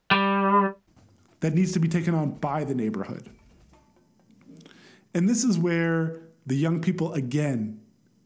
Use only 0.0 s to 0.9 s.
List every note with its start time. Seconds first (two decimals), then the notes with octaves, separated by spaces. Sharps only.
0.11 G3